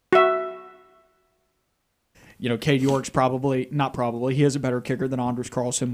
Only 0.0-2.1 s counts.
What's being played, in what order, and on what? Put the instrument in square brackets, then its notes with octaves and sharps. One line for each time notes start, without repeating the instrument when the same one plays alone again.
[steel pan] F#4 E5